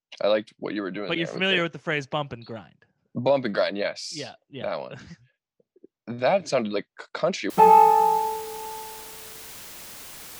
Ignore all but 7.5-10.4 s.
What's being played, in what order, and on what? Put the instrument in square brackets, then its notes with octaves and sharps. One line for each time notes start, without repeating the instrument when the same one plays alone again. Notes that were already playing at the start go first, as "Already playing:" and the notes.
[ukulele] G#4 A4 G#5 A5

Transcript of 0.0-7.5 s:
I liked what you were doing. But you're familiar it. with the phrase bump and grind. bump and grind. Yes. Yeah, yeah. that one. That sounded like country.